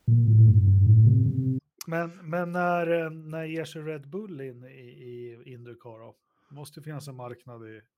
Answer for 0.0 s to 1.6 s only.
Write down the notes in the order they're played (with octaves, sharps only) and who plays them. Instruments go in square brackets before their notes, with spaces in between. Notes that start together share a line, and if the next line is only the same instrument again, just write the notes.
[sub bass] A#2
A2
G2
G2
A2
C3
C3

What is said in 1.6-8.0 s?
Men, men när, eh, när ger sig Red Bull in i, i Indycar då? Det måste finnas en marknad i